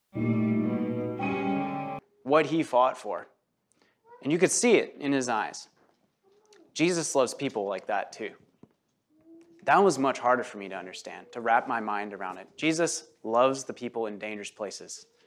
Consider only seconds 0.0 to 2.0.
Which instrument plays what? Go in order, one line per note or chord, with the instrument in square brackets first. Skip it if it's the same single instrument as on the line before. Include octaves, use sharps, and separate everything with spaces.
[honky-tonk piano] A#2 D#4 [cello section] G3 A3
[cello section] B2
[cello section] G3 G#3 C#4 [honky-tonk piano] G5 D#7
[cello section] D3